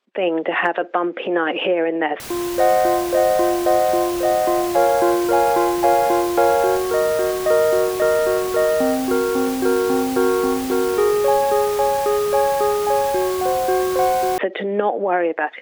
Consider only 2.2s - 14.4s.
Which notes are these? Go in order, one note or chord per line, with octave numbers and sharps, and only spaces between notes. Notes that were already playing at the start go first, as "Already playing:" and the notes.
F4
C5 D#5 F#5
F4
C5 D#5 F#5
F4
C5 D#5 F#5
F4
C5 D#5 F#5
F4
A#4 C#5 F5 G#5
F4
A#4 C#5 F5 G#5
F4
A#4 C#5 F5 G#5
F4
A#4 C#5 F5 G#5
F#4
A#4 D#5
F#4
A#4 D#5
F#4
A#4 D#5
F#4
A#4 D#5
C4
F#4 A#4
C4
F#4 A#4
C4
F#4 A#4
C4
F#4 A#4
G#4
C#5 G#5
G#4
C#5 G#5
G#4
C#5 G#5
G#4
C#5 G#5
F#4
C5 F#5
F#4
C5 F#5
F#4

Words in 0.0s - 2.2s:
thing to have a bumpy night here and there.